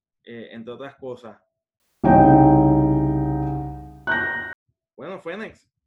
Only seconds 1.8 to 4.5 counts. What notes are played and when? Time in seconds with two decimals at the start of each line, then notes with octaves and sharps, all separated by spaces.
2.04 C2 C#3 C#4 D#4 C#5 G5
4.07 F#6 G6 A#6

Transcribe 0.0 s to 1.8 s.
eh, entre otras cosas.